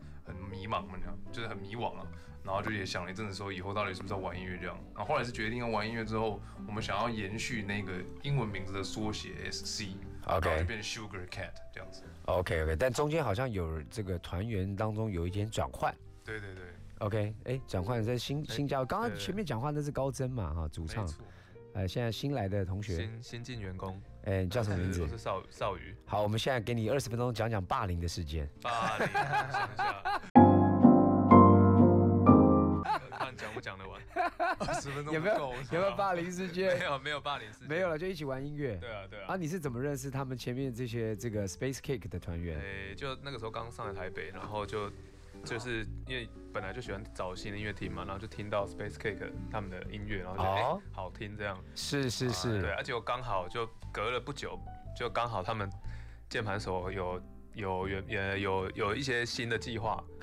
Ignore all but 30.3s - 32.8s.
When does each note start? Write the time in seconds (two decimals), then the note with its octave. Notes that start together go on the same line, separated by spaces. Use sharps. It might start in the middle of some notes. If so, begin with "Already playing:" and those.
30.35 G1 G2 F3 C4 G#5
30.83 G1 G2 F3 C4
31.31 G1 G2 F3 A#3 C6
31.79 G1 G2 F3 A#3
32.26 F2 D#3 G#3 C4 D#4 D6